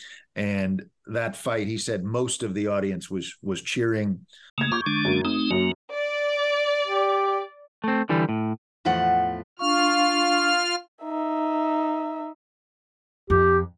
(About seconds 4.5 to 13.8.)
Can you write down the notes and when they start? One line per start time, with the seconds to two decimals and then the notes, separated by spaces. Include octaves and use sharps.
4.58 C#3 A3 A#3 D#6 G#6
4.72 A#3 F4 C#6 D6 G6
4.86 D3 G#3 D4
5.05 F#2 A#3
5.25 A3 C4 D#4 D#6
5.51 F#2 F#3 A#3 C#4
5.92 D5
6.87 G4
7.84 A3 C4
8.09 D3 E3 G3
8.29 A2
8.85 E2 A2 F3 A3 F#5
9.59 D4 F4 F5 C#6 F6
11.04 D#4 E5
13.30 F2 G4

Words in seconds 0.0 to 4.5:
and that fight, he said, most of the audience was was cheering